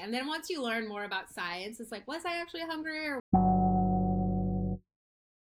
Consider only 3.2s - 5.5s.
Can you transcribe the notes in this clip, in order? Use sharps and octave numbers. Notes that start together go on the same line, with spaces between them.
G1 F#3